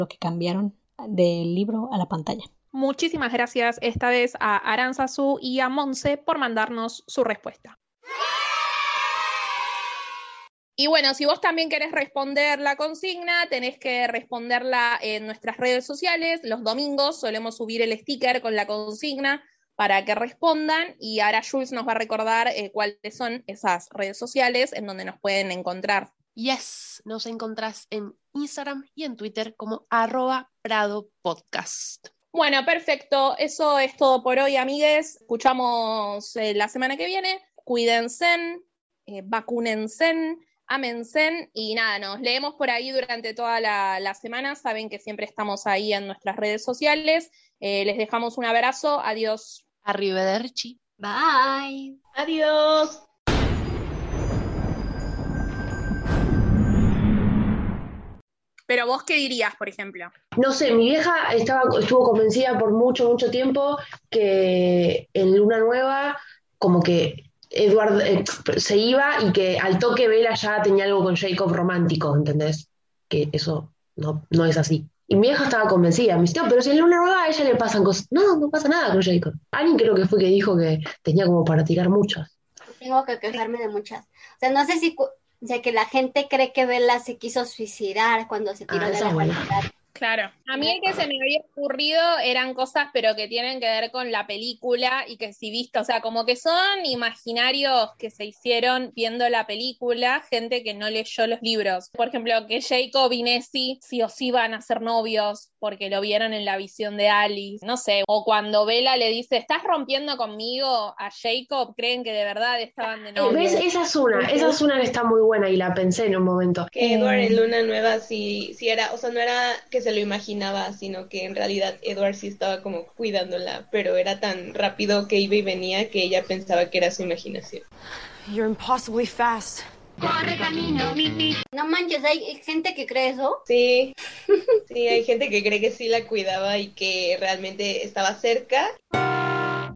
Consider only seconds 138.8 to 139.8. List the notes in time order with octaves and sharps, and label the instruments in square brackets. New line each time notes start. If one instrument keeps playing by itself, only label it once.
[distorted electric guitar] C2 [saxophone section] D#3 G3 [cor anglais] F4 [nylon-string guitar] F#5